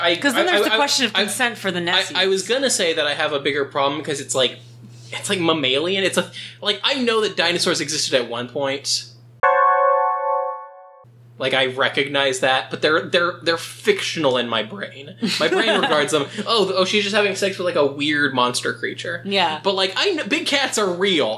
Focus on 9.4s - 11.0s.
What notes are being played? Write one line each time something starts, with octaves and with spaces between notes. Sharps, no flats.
C5 C#5 F#5 A5 C#6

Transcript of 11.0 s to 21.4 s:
Like I recognize that, but they're they're they're fictional in my brain. My brain regards them. Oh, oh, she's just having sex with like a weird monster creature. Yeah. But like I know, big cats are real.